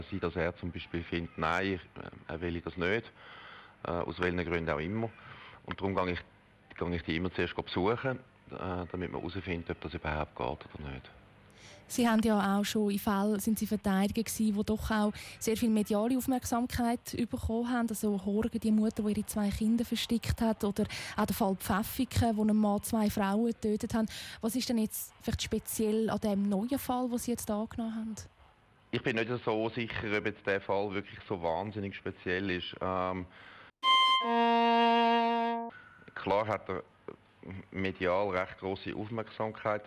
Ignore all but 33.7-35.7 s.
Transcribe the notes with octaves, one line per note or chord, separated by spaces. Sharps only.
C6
A#3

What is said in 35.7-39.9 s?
klar hat er medial recht große Aufmerksamkeit